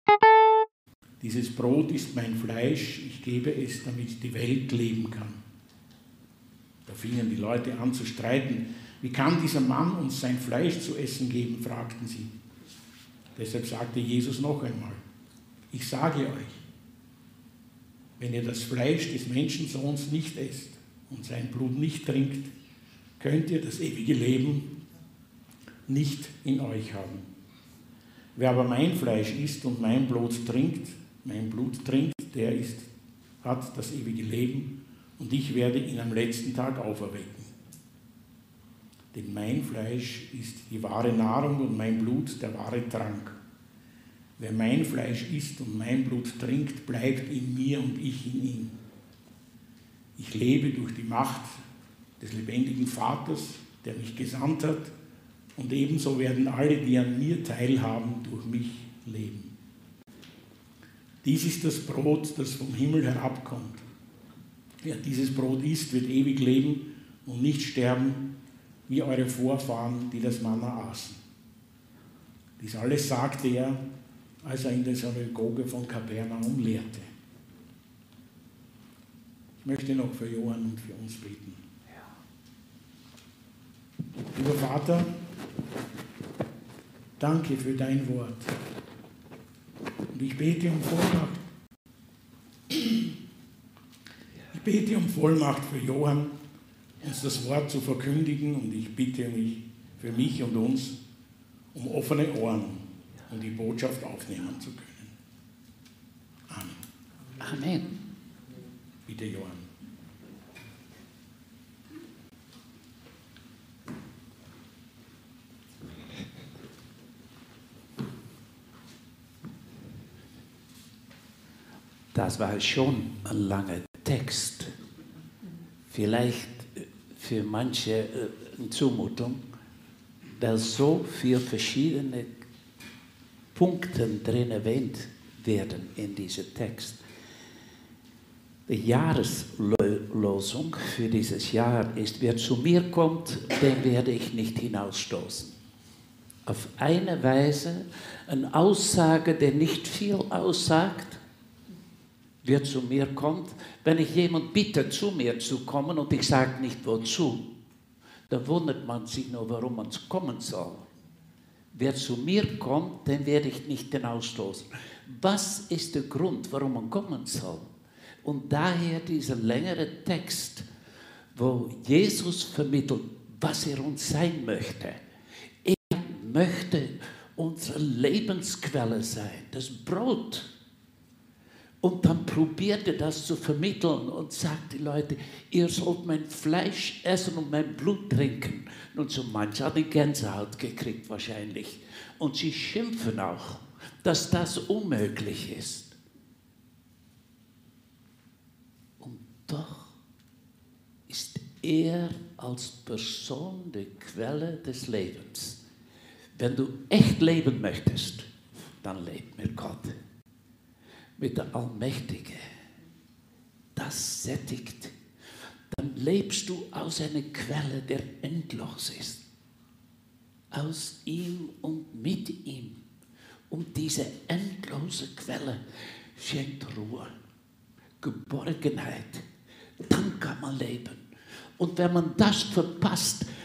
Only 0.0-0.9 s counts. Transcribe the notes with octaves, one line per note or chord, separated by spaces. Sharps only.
G#4
A4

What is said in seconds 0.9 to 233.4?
Dieses Brot ist mein Fleisch, ich gebe es, damit die Welt leben kann. Da fingen die Leute an zu streiten. Wie kann dieser Mann uns sein Fleisch zu essen geben? fragten sie. Deshalb sagte Jesus noch einmal, ich sage euch, wenn ihr das Fleisch des Menschensohns nicht esst und sein Blut nicht trinkt, könnt ihr das ewige Leben nicht in euch haben. Wer aber mein Fleisch isst und mein Blut trinkt, mein Blut trinkt, der ist, hat das ewige Leben und ich werde ihn am letzten Tag auferwecken. Denn mein Fleisch ist die wahre Nahrung und mein Blut der wahre Trank. Wer mein Fleisch isst und mein Blut trinkt, bleibt in mir und ich in ihm. Ich lebe durch die Macht des lebendigen Vaters, der mich gesandt hat, und ebenso werden alle, die an mir teilhaben, durch mich leben. Dies ist das Brot, das vom Himmel herabkommt. Wer dieses Brot isst, wird ewig leben und nicht sterben, wie eure Vorfahren, die das Manna aßen. Dies alles sagte er, als er in der Synagoge von Kapernaum lehrte. Ich möchte noch für Johann und für uns beten. Lieber Vater, danke für dein Wort. Und ich bete um Vollmacht. Ich bete um Vollmacht für Johann, uns das Wort zu verkündigen und ich bitte mich für mich und uns um offene Ohren, um die Botschaft aufnehmen zu können. Amen. Amen. Bitte Johann. Das war schon ein langer Text. Vielleicht für manche äh, eine Zumutung, da so viele verschiedene Punkte drin erwähnt werden in diesem Text. Die Jahreslosung für dieses Jahr ist, wer zu mir kommt, den werde ich nicht hinausstoßen. Auf eine Weise eine Aussage, die nicht viel aussagt, wer zu mir kommt. Wenn ich jemand bitte, zu mir zu kommen und ich sage nicht wozu, dann wundert man sich nur, warum man kommen soll. Wer zu mir kommt, den werde ich nicht hinausstoßen. Was ist der Grund, warum man kommen soll? Und daher dieser längere Text, wo Jesus vermittelt, was er uns sein möchte. Er möchte unsere Lebensquelle sein, das Brot und dann probiert er das zu vermitteln und sagt die Leute, ihr sollt mein Fleisch essen und mein Blut trinken. Und so manche hat die Gänsehaut gekriegt wahrscheinlich. Und sie schimpfen auch, dass das unmöglich ist. Und doch ist er als Person die Quelle des Lebens. Wenn du echt leben möchtest, dann leb mit Gott mit der Allmächtige. Das sättigt. Dann lebst du aus einer Quelle, der endlos ist. Aus ihm und mit ihm. Und diese endlose Quelle schenkt Ruhe, Geborgenheit. Dann kann man leben. Und wenn man das verpasst,